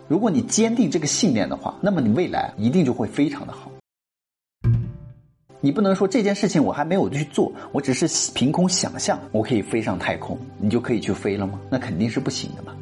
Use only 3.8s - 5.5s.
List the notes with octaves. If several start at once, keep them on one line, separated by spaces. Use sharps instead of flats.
A#2
C#3
D3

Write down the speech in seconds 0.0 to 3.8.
如果你坚定这个信念的话，那么你未来一定就会非常的好。